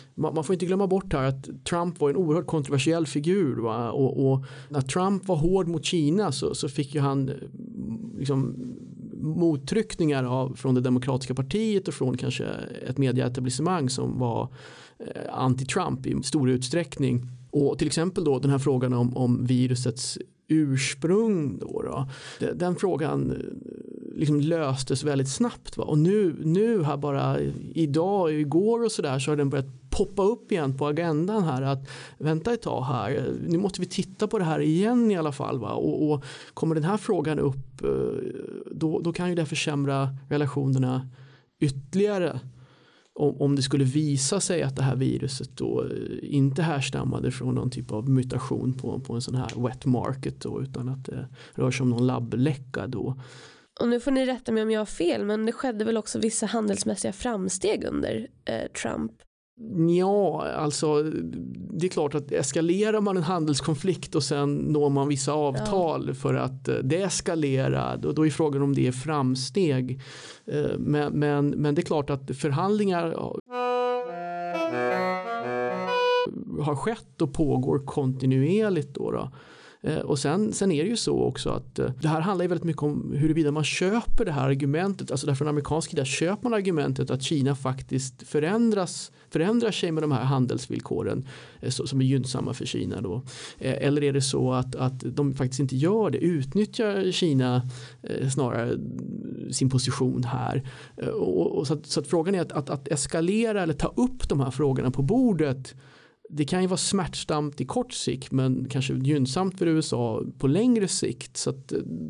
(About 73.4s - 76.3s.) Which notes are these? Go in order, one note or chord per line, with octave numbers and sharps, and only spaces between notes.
B3
F3
E4
B2
F#3
A#3
B2
F#3
B4